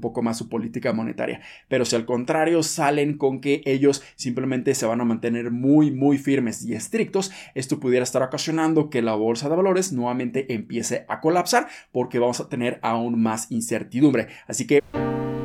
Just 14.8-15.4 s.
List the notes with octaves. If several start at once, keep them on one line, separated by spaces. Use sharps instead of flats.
C3 A#3 D4